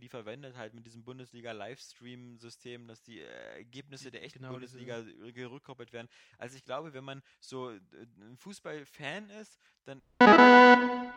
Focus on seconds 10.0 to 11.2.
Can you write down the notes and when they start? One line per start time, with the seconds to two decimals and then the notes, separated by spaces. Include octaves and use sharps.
10.21 B3
10.26 G#3
10.32 E4
10.38 B3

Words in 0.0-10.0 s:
die verwendet, halt mit diesem Bundesliga-Livestream-System, dass die äh, Ergebnisse der echten Genau, Bundesliga gerückkoppelt werden. Also ich glaube, wenn man so äh, ein Fußball-Fan ist, dann